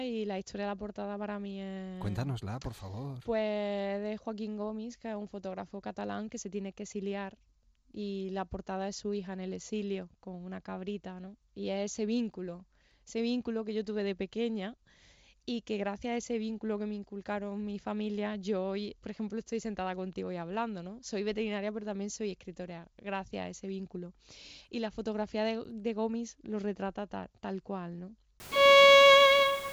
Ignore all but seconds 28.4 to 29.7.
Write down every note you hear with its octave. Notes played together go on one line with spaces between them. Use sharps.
C#5